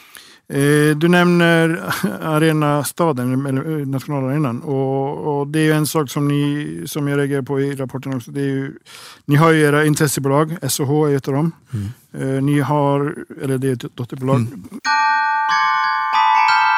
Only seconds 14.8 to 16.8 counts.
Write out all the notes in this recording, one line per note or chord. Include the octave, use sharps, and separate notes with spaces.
A5 D6 F#6 G6 A#6 D7
C6 D6 F#6 G#6 A6 C#7
G#6
G#5 A5 B5 D6 D#6 B6
G#5 A#5 C#7
F6 G6 B6 E7 G7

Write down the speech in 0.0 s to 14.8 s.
Eh, du nämner Arenastaden, eller eh, nationalarenan. Och, och, det är en sak som, ni, som jag reagerar på i rapporten också. Det är ju, ni har ju era intressebolag, SOH är ett av dem. Mm. Ni har, eller det är ett dotterbolag, mm.